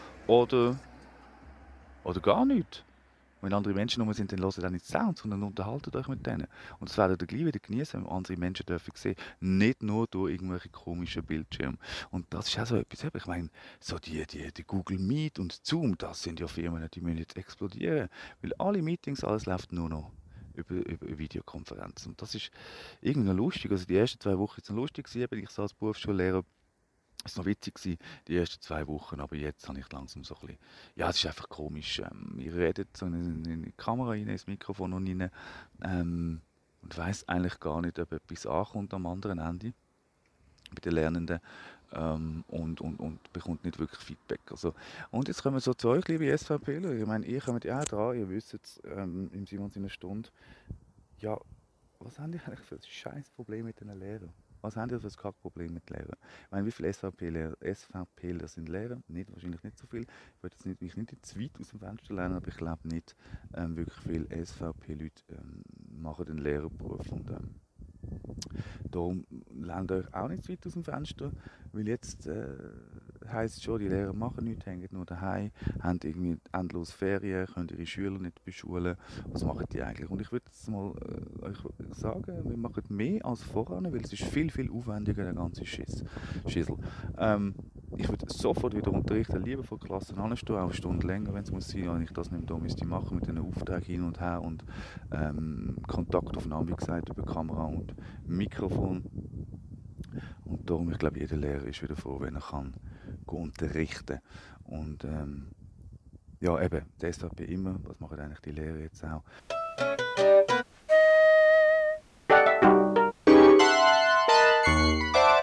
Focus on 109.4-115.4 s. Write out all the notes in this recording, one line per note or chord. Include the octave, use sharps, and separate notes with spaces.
E5
A3 C#4
B4
G3 D4 D#4
A#3 B3 B4
D#5
G4 A4 D5 D#5 F#5
E5
G3 D#4 F#4 G4
A#4
C#4 D#4 G4 G#4 B4 C#6
E5 F#5 A5 C6 F#6
A#4 D#5 A5 B5 C6 F#6
D#2 C#6 F#6 C7 C#7
B5
C5 D5 E5 F#5 A5 D6